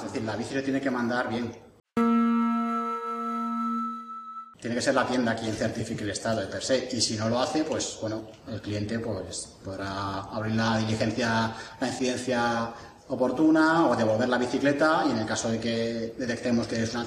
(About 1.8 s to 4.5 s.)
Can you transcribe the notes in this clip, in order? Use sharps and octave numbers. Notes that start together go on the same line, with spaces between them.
A#3 E6